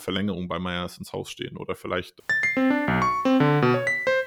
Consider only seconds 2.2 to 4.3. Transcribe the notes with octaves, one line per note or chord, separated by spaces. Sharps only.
A6
C7
C4
D4
B1
C#6
C4
D3
B2
C#5
B6
C5